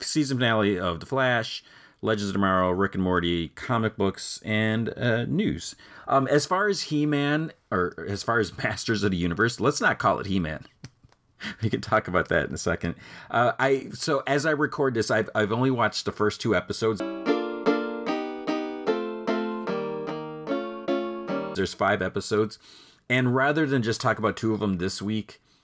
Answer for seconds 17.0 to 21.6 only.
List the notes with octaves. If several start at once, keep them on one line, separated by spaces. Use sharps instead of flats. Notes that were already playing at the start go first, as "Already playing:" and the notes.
Already playing: G3 C#4 E4
A#3 D4 F4 A4
A#3 D4 F4 A4
B3 D#4 G4
B3 D#4 G4
A3 C4 F4 A4
A3 C4 F4 A4
D#3 G3 A#3
D#3 G3 A#3
A3 C#4 F4
A3 C#4 F4
D#3 G3 A#3 C#4